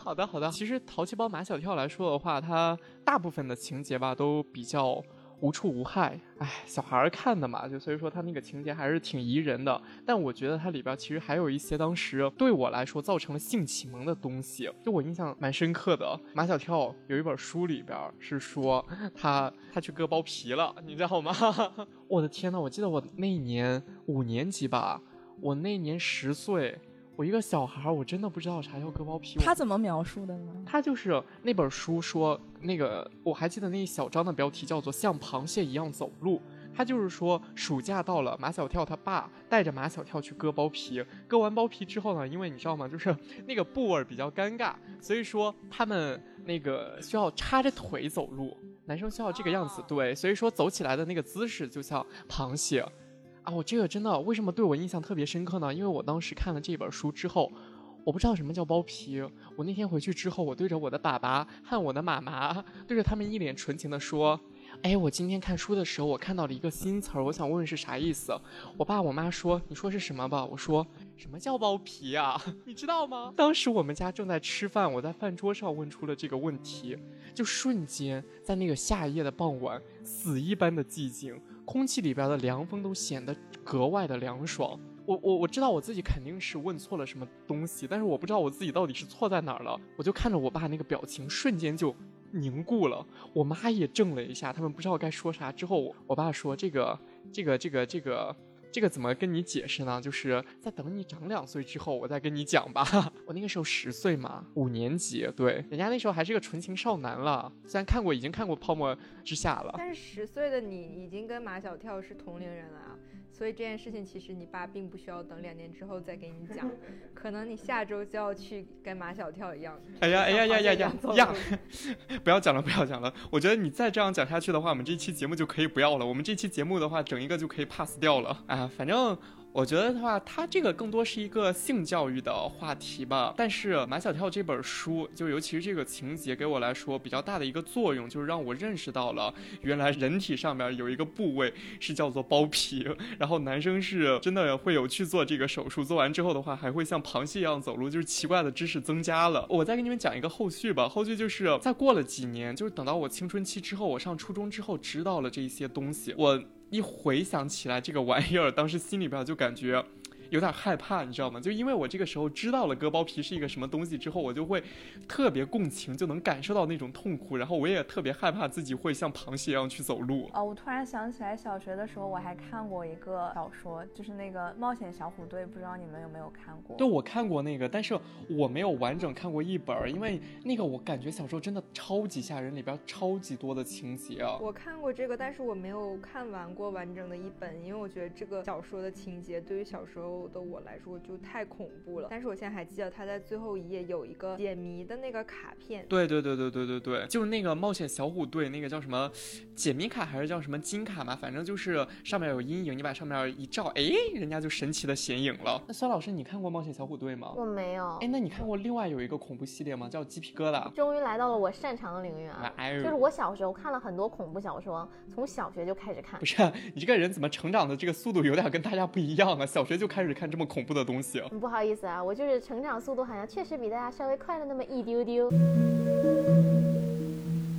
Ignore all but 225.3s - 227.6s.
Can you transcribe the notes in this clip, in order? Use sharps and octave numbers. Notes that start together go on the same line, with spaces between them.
E3 C#5
A#3
A#4
D#4
E3
A#3
A#4
D#4
E3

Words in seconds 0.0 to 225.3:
好的，好的。其实淘气包马小跳来说的话，它大部分的情节吧都比较无处无害，哎，小孩儿看的嘛，就所以说他那个情节还是挺宜人的。但我觉得它里边其实还有一些当时对我来说造成了性启蒙的东西，就我印象蛮深刻的。马小跳有一本书里边是说他他去割包皮了，你知道吗？我的天呐，我记得我那一年五年级吧，我那年十岁。我一个小孩儿，我真的不知道啥叫割包皮。他怎么描述的呢？他就是那本书说那个，我还记得那一小章的标题叫做“像螃蟹一样走路”。他就是说暑假到了，马小跳他爸带着马小跳去割包皮。割完包皮之后呢，因为你知道吗，就是那个部位比较尴尬，所以说他们那个需要叉着腿走路，男生需要这个样子，对，所以说走起来的那个姿势就像螃蟹。啊，我这个真的为什么对我印象特别深刻呢？因为我当时看了这本书之后，我不知道什么叫包皮。我那天回去之后，我对着我的爸爸和我的妈妈，对着他们一脸纯情的说：“哎，我今天看书的时候，我看到了一个新词儿，我想问问是啥意思。”我爸我妈说：“你说是什么吧？”我说：“什么叫包皮啊？你知道吗？”当时我们家正在吃饭，我在饭桌上问出了这个问题，就瞬间在那个夏夜的傍晚，死一般的寂静。空气里边的凉风都显得格外的凉爽。我我我知道我自己肯定是问错了什么东西，但是我不知道我自己到底是错在哪儿了。我就看着我爸那个表情，瞬间就凝固了。我妈也怔了一下，他们不知道该说啥。之后我爸说：“这个这个这个这个。”这个怎么跟你解释呢？就是在等你长两岁之后，我再跟你讲吧。我那个时候十岁嘛，五年级，对，人家那时候还是个纯情少男了。虽然看过，已经看过《泡沫之夏》了，但是十岁的你已经跟马小跳是同龄人了啊。所以这件事情其实你爸并不需要等两年之后再给你讲，可能你下周就要去跟马小跳一样。哎呀哎呀呀呀呀呀！不要讲了不要讲了，我觉得你再这样讲下去的话，我们这期节目就可以不要了。我们这期节目的话，整一个就可以 pass 掉了反正。我觉得的话，它这个更多是一个性教育的话题吧。但是马小跳这本书，就尤其是这个情节，给我来说比较大的一个作用，就是让我认识到了原来人体上面有一个部位是叫做包皮，然后男生是真的会有去做这个手术，做完之后的话还会像螃蟹一样走路，就是奇怪的知识增加了。我再给你们讲一个后续吧，后续就是再过了几年，就是等到我青春期之后，我上初中之后知道了这些东西，我。一回想起来这个玩意儿，当时心里边就感觉。有点害怕，你知道吗？就因为我这个时候知道了割包皮是一个什么东西之后，我就会特别共情，就能感受到那种痛苦。然后我也特别害怕自己会像螃蟹一样去走路。哦，我突然想起来，小学的时候我还看过一个小说，就是那个《冒险小虎队》，不知道你们有没有看过？对，我看过那个，但是我没有完整看过一本，因为那个我感觉小时候真的超级吓人，里边超级多的情节啊。我看过这个，但是我没有看完过完整的一本，因为我觉得这个小说的情节对于小时候。的我来说就太恐怖了，但是我现在还记得他在最后一页有一个解谜的那个卡片。对对对对对对对，就是那个冒险小虎队那个叫什么解谜卡还是叫什么金卡嘛，反正就是上面有阴影，你把上面一照，哎，人家就神奇的显影了。那孙老师，你看过冒险小虎队吗？我没有。哎，那你看过另外有一个恐怖系列吗？叫鸡皮疙瘩。终于来到了我擅长的领域啊！就是我小时候看了很多恐怖小说，从小学就开始看。不是你这个人怎么成长的这个速度有点跟大家不一样啊？小学就开始看这么恐怖的。东西，不好意思啊，我就是成长速度好像确实比大家稍微快了那么一丢丢。